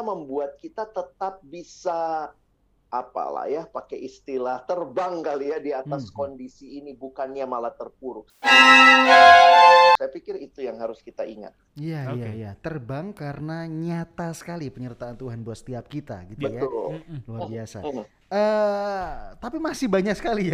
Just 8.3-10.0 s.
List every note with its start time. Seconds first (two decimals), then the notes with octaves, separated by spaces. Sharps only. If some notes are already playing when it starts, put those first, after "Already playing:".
8.44 C4 G#5 A#5 E6 B6
9.03 C5 F5 F#5 G#5
9.50 C5 A5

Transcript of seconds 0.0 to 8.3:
membuat kita tetap bisa apalah ya pakai istilah terbang kali ya di atas Hmm. kondisi ini bukannya malah terpuruk.